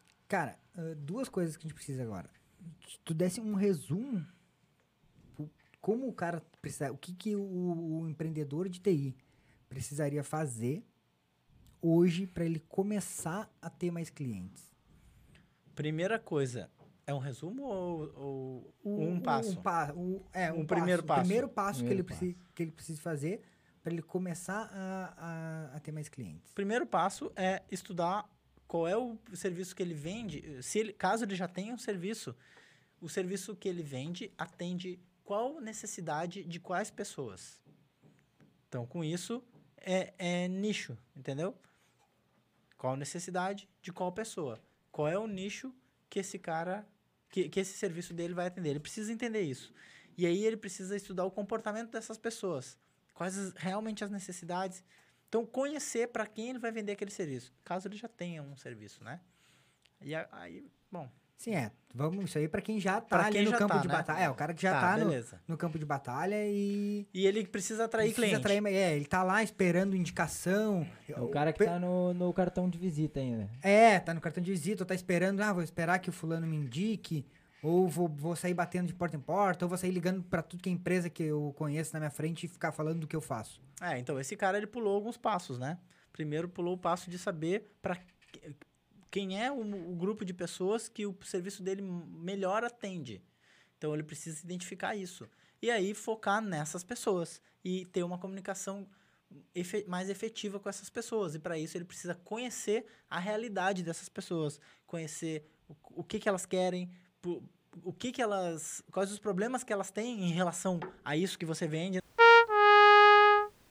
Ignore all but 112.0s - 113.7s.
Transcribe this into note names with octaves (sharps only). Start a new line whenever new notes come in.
A#4
G#4